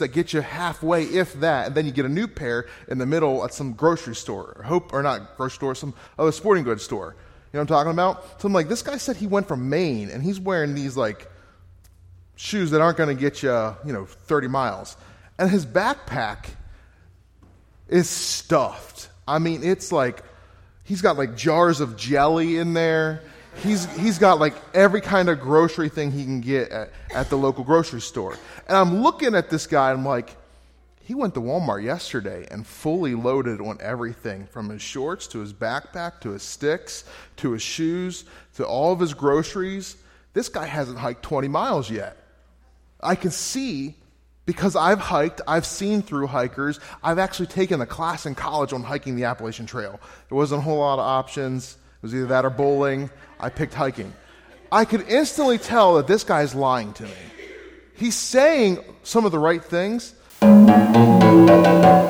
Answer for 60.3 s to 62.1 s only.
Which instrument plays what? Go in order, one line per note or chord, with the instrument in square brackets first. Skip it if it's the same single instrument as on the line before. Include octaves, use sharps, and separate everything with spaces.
[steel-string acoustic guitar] F#2 [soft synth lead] G#3
[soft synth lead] A#3
[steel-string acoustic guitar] G#2 [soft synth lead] A3
[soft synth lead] A3
[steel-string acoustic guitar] A#2 [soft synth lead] A#3
[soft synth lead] F#3
[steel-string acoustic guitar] A2 [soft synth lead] F3
[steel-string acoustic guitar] G2
G2
F#2